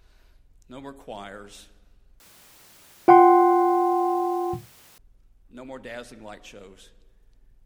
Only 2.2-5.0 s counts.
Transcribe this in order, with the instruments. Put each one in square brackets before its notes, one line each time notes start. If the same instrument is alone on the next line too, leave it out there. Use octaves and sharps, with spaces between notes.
[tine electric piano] F4 F#5 G5 C6